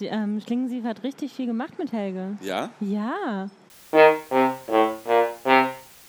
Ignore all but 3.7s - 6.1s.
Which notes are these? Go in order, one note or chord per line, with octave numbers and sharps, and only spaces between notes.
D#3
C3
A2
A#2
C3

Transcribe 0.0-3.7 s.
Ähm, Schlingensief hat richtig viel gemacht mit Helge. Ja? Ja,